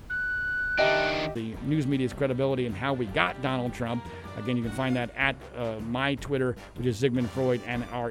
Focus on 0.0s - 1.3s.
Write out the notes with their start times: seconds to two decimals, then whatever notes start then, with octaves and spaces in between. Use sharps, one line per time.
0.10 F#6
0.78 D#3 D4 G4 D#5 E5